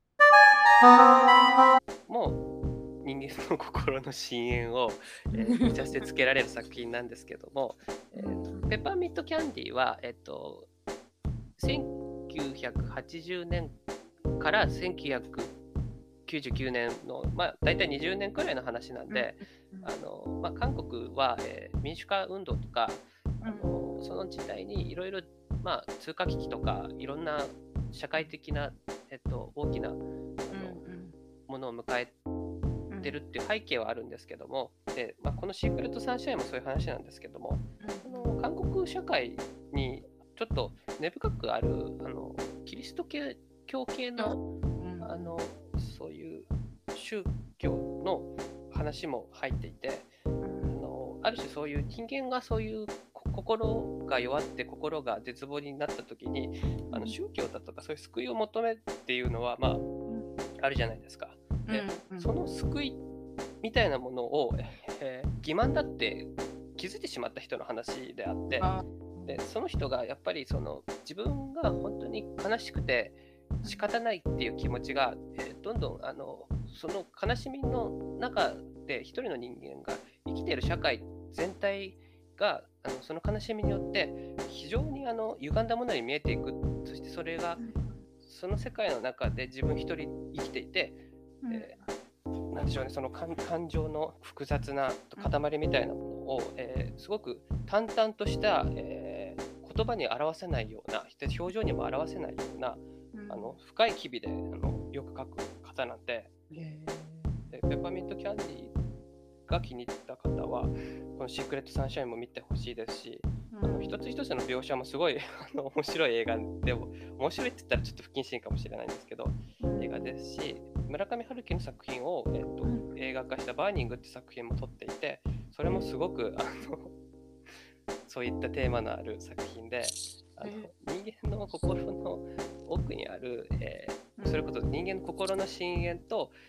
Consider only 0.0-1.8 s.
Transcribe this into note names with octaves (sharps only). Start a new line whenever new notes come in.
D5
G#5
A#5
B3
C4
B5
C4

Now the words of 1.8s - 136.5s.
も人間の心の深淵を、えー 見させつけられる作品なんですけども、えーとペッパーミントキャンディーは、えっと、1980年 から1999年の、まあ、大体20年くらいの話なんで、あのまあ、韓国は、えー民主化運動とかあのその時代にいろいろまあ通貨危機とかいろんな社会的な、えっと、大きなあの、ものを迎えてるっていう背景はあるんですけどもで、まあ、この「シークレット・サンシャイン」もそういう話なんですけどもこの韓国社会にちょっと根深くあるあのキリスト教系のあのそういう宗教の話も入っていてあのある種そういう人間がそういうこ心が弱って心が絶望になった時にあの宗教だとかそういう救いを求めっていうのはまああるじゃないですか。でその救いみたいなものを、えー欺瞞だって気づいてしまった人の話であってでその人がやっぱりその自分が本当に悲しくて仕方ないっていう気持ちが、えーどんどんあのその悲しみの中で一人の人間が生きている社会全体があのその悲しみによって非常にあの歪んだものに見えていく。そしてそれがその世界の中で自分一人生きていて、えーなんでしょうねその感感情の複雑な塊みたいなものを、えーすごく淡々とした、えー言葉に表せないような表情にも表せないようなあの深い機微であのよく書く方なんででペッパーミントキャンディーが気に入った方はこの「シークレット・サンシャイン」も見てほしいですしあの一つ一つの描写もすごいあの面白い映画でも面白いって言ったらちょっと不謹慎かもしれないんですけど映画ですし村上春樹の作品を、えっと映画化した「バーニング」って作品も撮っていてそれもすごくあのそういったテーマのある作品であの人間の心の奥にある、えーそれこそ人間の心の深淵と、